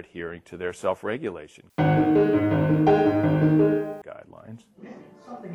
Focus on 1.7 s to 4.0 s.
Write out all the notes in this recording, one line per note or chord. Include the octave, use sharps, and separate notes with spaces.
G#1 F#5
D#3
G#3
G#2
G#1
D#3
G#3 G5
G#2
G#1
D#3
G#3